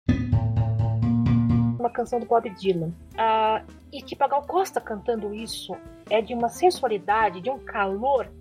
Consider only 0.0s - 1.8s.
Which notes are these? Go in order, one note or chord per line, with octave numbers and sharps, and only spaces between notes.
A2 B3
A2
A2
A2
A#2
A#2
A#2